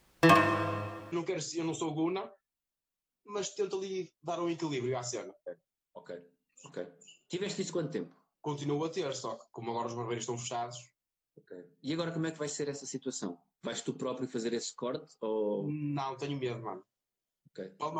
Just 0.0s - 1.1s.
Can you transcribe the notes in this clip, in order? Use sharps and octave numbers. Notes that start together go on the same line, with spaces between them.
E3
G2
G#2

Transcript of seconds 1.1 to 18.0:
não quero eu não sou Guna, mas tento ali dar um equilíbrio à cena. Ok. Ok. Tiveste isso quanto tempo? Continuo a ter, só que como agora os barbeiros estão fechados, Ok. E agora como é que vai ser essa situação? Vais tu próprio fazer esse corte ou. não tenho medo, mano. Ok. Pode-me